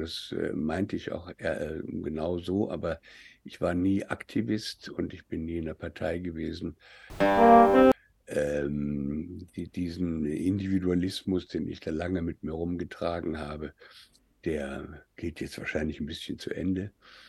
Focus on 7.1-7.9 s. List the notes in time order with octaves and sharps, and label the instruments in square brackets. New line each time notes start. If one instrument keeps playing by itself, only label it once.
[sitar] G2
[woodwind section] A#3
C4